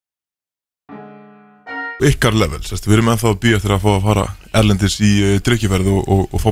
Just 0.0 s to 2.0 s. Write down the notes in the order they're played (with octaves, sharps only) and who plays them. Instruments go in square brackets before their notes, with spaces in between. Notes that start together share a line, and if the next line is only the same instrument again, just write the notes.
[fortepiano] D3 G#3
[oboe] A#4 [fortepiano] F#5 A#5 F6